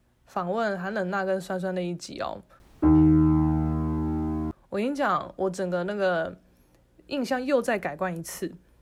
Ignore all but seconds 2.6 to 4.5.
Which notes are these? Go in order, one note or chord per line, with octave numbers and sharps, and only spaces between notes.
D#2 D#3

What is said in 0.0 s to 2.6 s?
访问韩冷娜跟酸酸那一集哦。